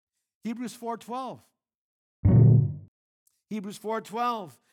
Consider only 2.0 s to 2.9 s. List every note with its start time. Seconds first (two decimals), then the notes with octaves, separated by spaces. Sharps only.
2.25 G2
2.28 F#3
2.31 A#2
2.35 D3